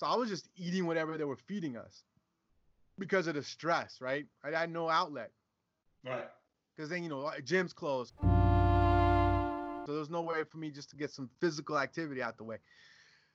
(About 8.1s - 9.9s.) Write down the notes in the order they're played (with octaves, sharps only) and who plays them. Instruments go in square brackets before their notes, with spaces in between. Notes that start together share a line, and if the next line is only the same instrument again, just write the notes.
[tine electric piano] A#1 F#2 [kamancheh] D4 F4